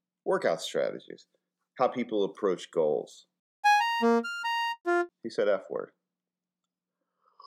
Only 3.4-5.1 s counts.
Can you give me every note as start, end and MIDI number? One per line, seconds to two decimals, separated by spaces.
3.65 3.79 80
3.80 4.02 82
4.02 4.18 58
4.24 4.42 89
4.44 4.72 82
4.86 5.01 65